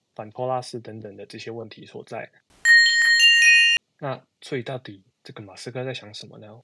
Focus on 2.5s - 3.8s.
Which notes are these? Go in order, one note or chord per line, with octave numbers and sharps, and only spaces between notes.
A#6
G7
A#6
F7
D#7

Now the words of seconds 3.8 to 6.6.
那所以到底这个马斯克在想什么呢？